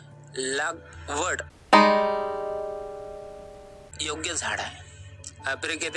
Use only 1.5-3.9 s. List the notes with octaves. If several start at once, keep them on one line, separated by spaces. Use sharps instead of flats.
G3 G#3 D#4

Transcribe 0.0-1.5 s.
लागवड